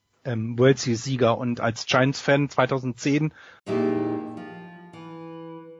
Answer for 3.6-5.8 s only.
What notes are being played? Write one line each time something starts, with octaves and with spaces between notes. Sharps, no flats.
F2 A#2 D#3 G#3 E4 G4
F3
E3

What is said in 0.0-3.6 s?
ähm, World Series Sieger. Und als Giants-Fan 2010,